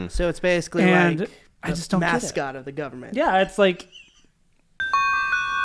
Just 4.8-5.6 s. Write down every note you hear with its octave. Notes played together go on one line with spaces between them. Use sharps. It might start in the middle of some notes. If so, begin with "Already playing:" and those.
Already playing: G6
C#6
D6
F#6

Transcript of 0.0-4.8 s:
So it's basically And like I the just don't get it. mascot of the government. Yeah, it's like